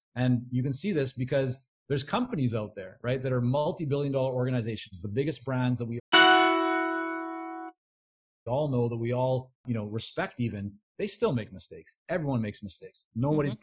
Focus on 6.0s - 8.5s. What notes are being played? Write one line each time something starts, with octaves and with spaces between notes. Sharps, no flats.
E4 F#4 F#5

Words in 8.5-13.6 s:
all know, that we all, you know, respect even, they still make mistakes. Everyone makes mistakes. Nobody's mm-hmm.